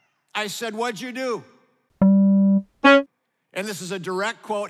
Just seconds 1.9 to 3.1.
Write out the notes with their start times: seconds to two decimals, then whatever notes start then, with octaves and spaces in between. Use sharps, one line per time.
2.02 G3
2.85 C#4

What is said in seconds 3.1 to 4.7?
And this is a direct quote.